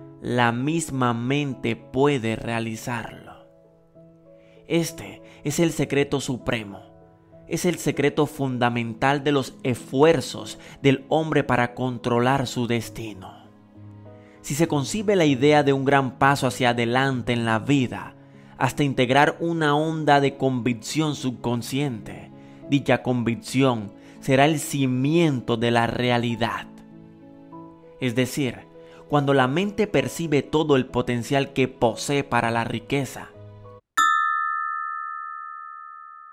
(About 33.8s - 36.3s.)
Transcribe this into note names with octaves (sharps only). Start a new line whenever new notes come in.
D#6 E6 A6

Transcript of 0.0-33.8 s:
la misma mente puede realizarlo. Este es el secreto supremo. Es el secreto fundamental de los esfuerzos del hombre para controlar su destino. Si se concibe la idea de un gran paso hacia adelante en la vida, hasta integrar una onda de convicción subconsciente, dicha convicción será el cimiento de la realidad. Es decir, cuando la mente percibe todo el potencial que posee para la riqueza,